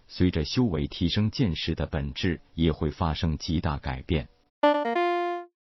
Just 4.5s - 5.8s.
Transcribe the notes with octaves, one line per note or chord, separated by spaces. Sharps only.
D4
D4
A#3
F4